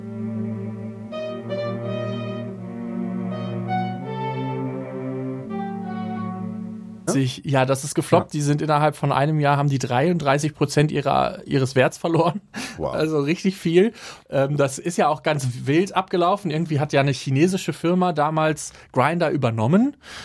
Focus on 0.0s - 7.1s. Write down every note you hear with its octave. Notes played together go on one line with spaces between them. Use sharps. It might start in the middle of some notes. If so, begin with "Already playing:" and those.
Already playing: A2 G3
A#2 G3 D#5
D5
D#5
A#2 F#3
D#5
F#5
C3 G3 A4
A2 F#3 G4
F#4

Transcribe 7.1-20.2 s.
witzig. Ja, das ist gefloppt. Die sind innerhalb von einem Jahr haben die 33 Prozent ihrer ihres Werts verloren. Wow. Also richtig viel. Ähm, das ist ja auch ganz wild abgelaufen. Irgendwie hat ja eine chinesische Firma damals Grinder übernommen.